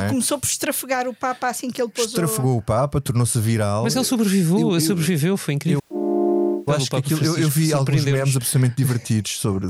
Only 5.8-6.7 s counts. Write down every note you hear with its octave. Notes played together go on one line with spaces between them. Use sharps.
G#3 D4 F4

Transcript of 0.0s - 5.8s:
que começou por estrafegar o Papa assim que ele pôs Estrafegou o... Papa, tornou-se viral. Mas ele sobreviveu, eu, eu, sobreviveu, foi incrível.